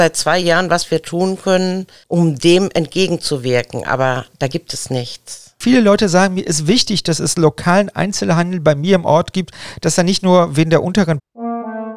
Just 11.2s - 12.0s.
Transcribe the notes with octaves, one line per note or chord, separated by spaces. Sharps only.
A#3
A3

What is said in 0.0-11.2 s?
seit zwei Jahren, was wir tun können, um dem entgegenzuwirken. Aber da gibt es nichts. Viele Leute sagen, mir ist wichtig, dass es lokalen Einzelhandel bei mir im Ort gibt, dass da nicht nur wegen der unteren